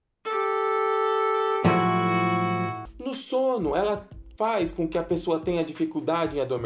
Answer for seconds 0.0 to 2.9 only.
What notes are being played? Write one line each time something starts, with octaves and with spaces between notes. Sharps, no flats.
G4 A4
A2 F3 F#3 E4 F#4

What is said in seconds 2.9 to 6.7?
No sono, ela faz com que a pessoa tenha dificuldade em